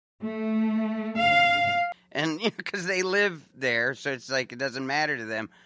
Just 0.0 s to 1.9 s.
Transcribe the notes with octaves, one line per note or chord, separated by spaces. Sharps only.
A3
F5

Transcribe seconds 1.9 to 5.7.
And because they live there, so it's like it doesn't matter to them.